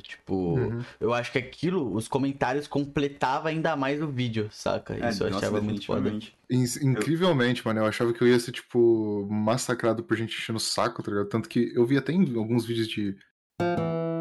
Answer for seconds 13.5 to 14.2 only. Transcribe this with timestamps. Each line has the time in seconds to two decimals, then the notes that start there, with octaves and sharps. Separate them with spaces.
13.60 F3
13.77 E2 E3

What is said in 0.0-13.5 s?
Tipo, Uhum. eu acho que aquilo, os comentários completava ainda mais o vídeo, saca? É, Isso eu nossa, achava muito foda. Incrivelmente, mano, eu achava que eu ia ser, tipo, massacrado por gente enchendo o saco, tá ligado? Tanto que eu vi até em alguns vídeos de,